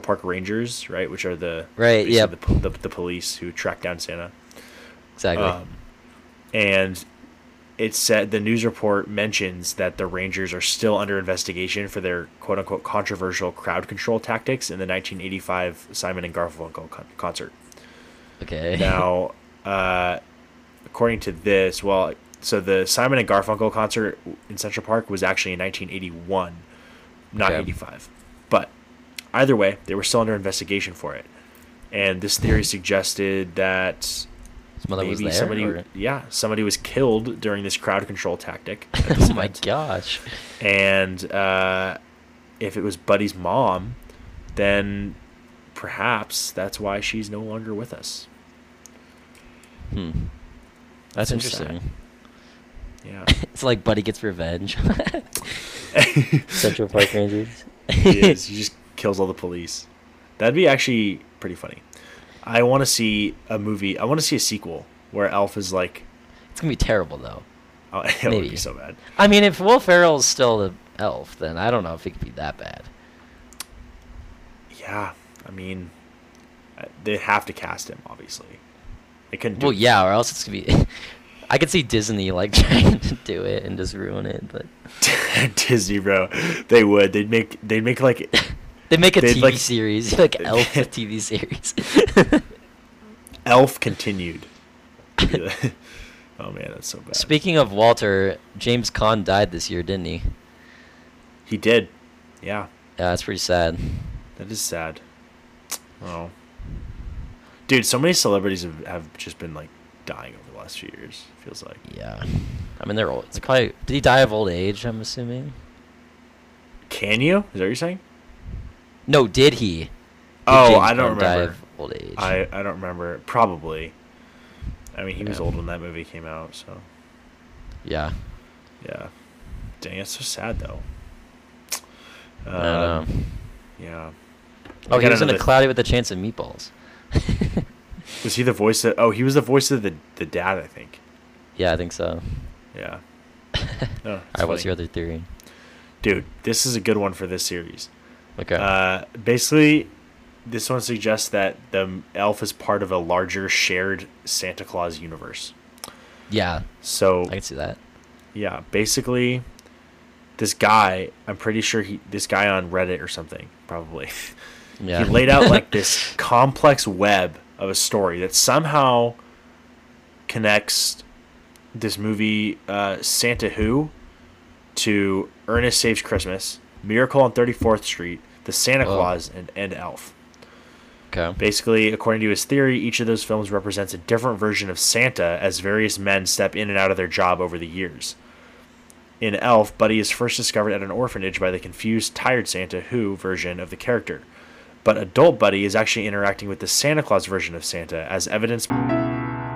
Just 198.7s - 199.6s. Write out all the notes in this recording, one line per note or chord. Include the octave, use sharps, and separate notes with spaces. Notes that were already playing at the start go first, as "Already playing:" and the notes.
Already playing: C#2 B2 F#4
E4 E5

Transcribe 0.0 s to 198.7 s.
Park Rangers, right, which are the Right, yeah, the, the the police who track down Santa. Exactly. Um, and it said the news report mentions that the Rangers are still under investigation for their quote unquote controversial crowd control tactics in the 1985 Simon and Garfunkel con- concert. okay. Now, uh, according to this, well, so the Simon and Garfunkel concert in Central Park was actually in 1981, not Okay. 85. But either way, they were still under investigation for it. And this theory suggested that was maybe there. somebody, or- yeah, somebody was killed during this crowd control tactic. oh my gosh. And uh, if it was Buddy's mom, then perhaps that's why she's no longer with us. Hmm. That's So interesting. Yeah. It's like Buddy gets revenge. Central Park Rangers. he is. He just kills all the police. That'd be actually pretty funny. I want to see a movie. I want to see a sequel where Elf is like, It's gonna be terrible though. oh, it would Maybe. be so bad. I mean, if Will Ferrell's still the elf, then I don't know if it could be that bad. Yeah, I mean, uh, they have to cast him. Obviously, they couldn't. Do Well, yeah, or else it's gonna be. I could see Disney like trying to do it and just ruin it, but Disney, bro. They would. They'd make. They'd make like. they make a TV like- series, like Elf the TV series. Elf continued. oh man, that's so bad. Speaking of Walter, James Caan died this year, didn't he? he did. Yeah, Yeah, that's pretty sad. that is sad. Oh, dude, so many celebrities have, have just been like dying over the last few years. Feels like. Yeah, I mean they're old. It's probably did he die of old age? I'm assuming. Can you? Is that what you're saying? No, did he? Did Oh, James I don't Caan die remember. of old age. I I don't remember. Probably. I mean, he was old when that movie came out, so yeah. yeah. Dang, it's so sad though. I don't know. Um, Yeah. Oh, I he was in a another- cloudy with a chance of meatballs. Was he the voice of? Oh, he was the voice of the the dad, I think. yeah, I think so. Yeah. All No, right, what's your other theory? dude? This is a good one for this series. Okay. Uh, basically, this one suggests that the elf is part of a larger shared Santa Claus universe. yeah, So I can see that. yeah, basically, this guy, I'm pretty sure he, this guy on Reddit or something, probably, Yeah. he laid out like this complex web of a story that somehow connects this movie uh, Santa Who to Ernest Saves Christmas, Miracle on 34th Street, The Santa. Claus, and, and Elf. okay. Basically, according to his theory, each of those films represents a different version of Santa as various men step in and out of their job over the years. In Elf, Buddy is first discovered at an orphanage by the confused, tired Santa Who version of the character. But adult Buddy is actually interacting with the Santa Claus version of Santa, as evidenced